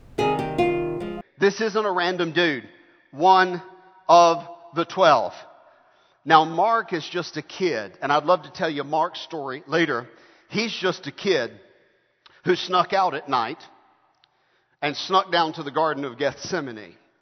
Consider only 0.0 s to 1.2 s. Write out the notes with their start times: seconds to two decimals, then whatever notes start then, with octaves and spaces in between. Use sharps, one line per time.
0.18 C3 D#3 G3 G#4
0.39 G4
0.58 F4
1.00 F3 G#3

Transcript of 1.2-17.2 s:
this isn't a random dude. One of the twelve. Now, Mark is just a kid, and I'd love to tell you Mark's story later. He's just a kid who snuck out at night and snuck down to the Garden of Gethsemane.